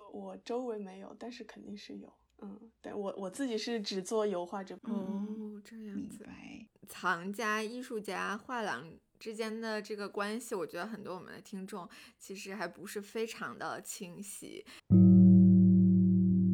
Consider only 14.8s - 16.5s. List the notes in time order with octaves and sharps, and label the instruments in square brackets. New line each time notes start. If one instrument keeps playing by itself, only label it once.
[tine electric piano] G#2 F#3 E4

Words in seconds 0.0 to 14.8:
我周围没有，但是肯定是有。嗯，对我我自己是只做油画这哦，这样子。明白。藏家、艺术家、画廊之间的这个关系，我觉得很多我们的听众其实还不是非常的清晰。